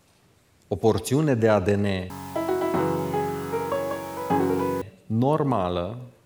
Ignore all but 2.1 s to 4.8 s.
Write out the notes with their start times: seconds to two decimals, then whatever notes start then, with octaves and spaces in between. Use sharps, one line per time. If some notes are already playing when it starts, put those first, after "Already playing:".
Already playing: F#2 C#3
2.36 E4
2.48 F#4
2.61 E4
2.74 F#2 C#3 E3 F#4
3.13 G#4
3.53 A#4
3.72 C#5
3.91 C#5
4.17 B4
4.30 F#2 C#3 E3 G#4
4.40 F#4
4.49 A#4
4.59 B4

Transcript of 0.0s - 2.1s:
o porțiune de ADN